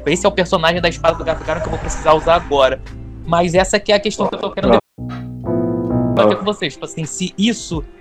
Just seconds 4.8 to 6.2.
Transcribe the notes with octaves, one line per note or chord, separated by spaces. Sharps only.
B1
A2 F3 B3 E4
B1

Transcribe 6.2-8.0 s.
debater com vocês. Tipo assim, se isso